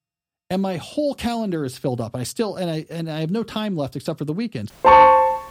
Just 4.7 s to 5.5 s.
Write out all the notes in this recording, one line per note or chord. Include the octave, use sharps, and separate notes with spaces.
C5 A5 C#6